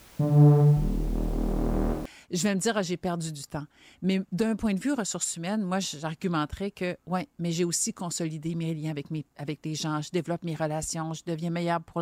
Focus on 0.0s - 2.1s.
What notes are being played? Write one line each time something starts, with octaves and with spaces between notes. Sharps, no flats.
D3
D#1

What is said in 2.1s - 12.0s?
je vais me dire, ah, j'ai perdu du temps. Mais d'un point de vue ressources humaines, moi, j'argumenterais que, ouais, mais j'ai aussi consolidé mes liens avec, mes, avec les gens, je développe mes relations, je deviens meilleur pour